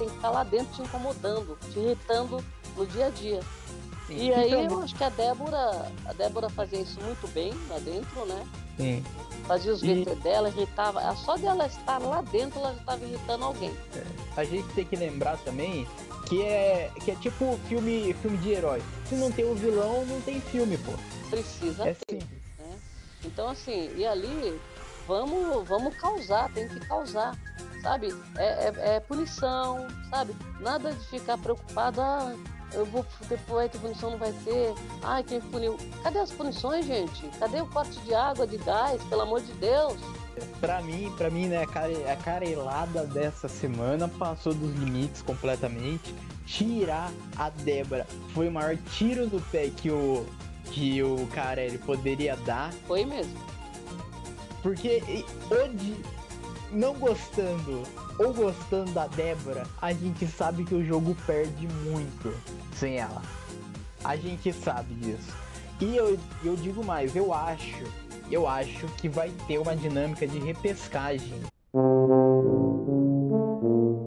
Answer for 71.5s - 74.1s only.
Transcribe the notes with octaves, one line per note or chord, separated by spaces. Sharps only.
C3
C3
A1
C#3
A3
A#2